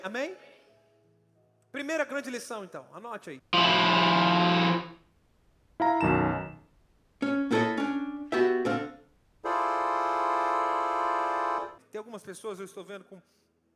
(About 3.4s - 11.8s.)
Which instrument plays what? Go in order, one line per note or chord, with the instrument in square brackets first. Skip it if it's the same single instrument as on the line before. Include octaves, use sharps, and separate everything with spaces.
[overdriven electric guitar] F3 E4
[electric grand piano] E4 F5 A#5
B1 F#2 D#3 A5 E7
[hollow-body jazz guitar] C#4
A#3 B3 E4 A4 C#5 D#5
C#4 D4
B3 F#4 G4 E5
D3 C4 F5
[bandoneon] E4 F4 G#4 A4 C5 D5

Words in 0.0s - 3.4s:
Amém? Primeira grande lição, então, anote aí.